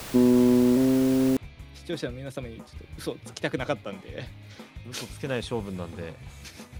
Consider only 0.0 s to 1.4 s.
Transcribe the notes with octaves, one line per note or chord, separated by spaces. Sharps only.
B2
C3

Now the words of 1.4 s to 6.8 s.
視聴者の皆様にちょっと嘘つきたくなかったんで嘘つけない性分なんで。